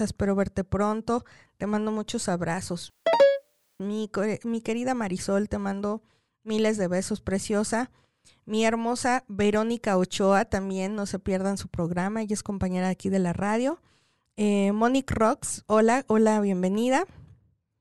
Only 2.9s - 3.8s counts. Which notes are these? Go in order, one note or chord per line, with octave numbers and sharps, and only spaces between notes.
E5
A#5
C#5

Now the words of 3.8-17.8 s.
Mi, mi querida Marisol, te mando miles de besos, preciosa. Mi hermosa Verónica Ochoa también, no se pierdan su programa. Ella es compañera aquí de la radio. Eh, Monique Rocks, hola, hola, bienvenida.